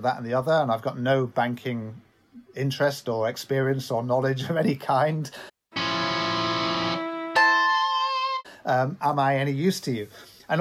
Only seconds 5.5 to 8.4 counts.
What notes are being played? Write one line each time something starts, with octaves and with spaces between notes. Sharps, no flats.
F3 C#4 E4
C5 A5